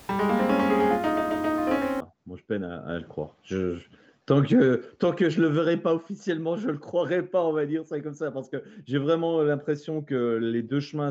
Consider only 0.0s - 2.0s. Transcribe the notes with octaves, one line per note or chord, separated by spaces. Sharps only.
G3
G#3
A#3
C4
C#4
C#4
G#4
G#4
F4
D#4
D#4
D#4
D#4
F4
C4
C#4
C4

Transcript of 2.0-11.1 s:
Hein. Moi, je peine à, le croire. tant, que, tant que je ne le verrai pas officiellement, je ne le croirai pas, on va dire ça comme ça, parce que j'ai vraiment l'impression que les deux chemins